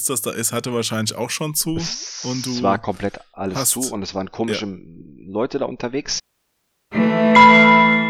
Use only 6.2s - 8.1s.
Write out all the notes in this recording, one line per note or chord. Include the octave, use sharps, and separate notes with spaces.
E3 A3
B5 C7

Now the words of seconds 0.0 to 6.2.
das da ist, hatte wahrscheinlich auch schon zu. und du es war komplett alles zu und es waren komische ja. Leute da unterwegs,